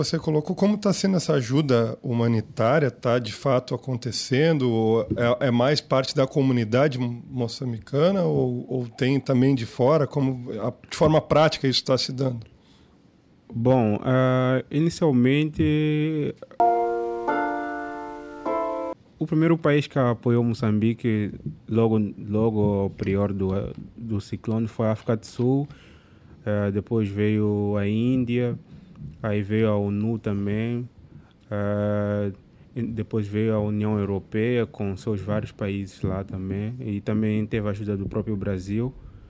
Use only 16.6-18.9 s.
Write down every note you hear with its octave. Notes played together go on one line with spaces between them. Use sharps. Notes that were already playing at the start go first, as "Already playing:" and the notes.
Already playing: A#3 F4 A#4 F5
D4 A4 D5 F5
E4 A4 C5 E5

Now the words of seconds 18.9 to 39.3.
o primeiro país que apoiou Moçambique logo, logo ao prior do, do ciclone foi a África do Sul. Ah, depois veio a Índia, aí veio a ONU também. e depois veio a União Europeia com seus vários países lá também. E também teve a ajuda do próprio Brasil,